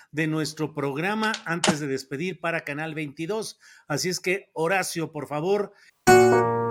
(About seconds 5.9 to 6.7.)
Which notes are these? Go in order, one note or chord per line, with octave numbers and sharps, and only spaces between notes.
A#2 F#4
A#3